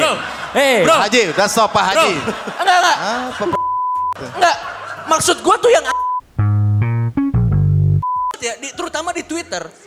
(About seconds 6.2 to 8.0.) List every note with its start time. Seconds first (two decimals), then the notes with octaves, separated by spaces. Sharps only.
6.39 G#2
6.81 A#2
7.17 C#4
7.34 A#1
7.51 G1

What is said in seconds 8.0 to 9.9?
ya, di, terutama di Twitter.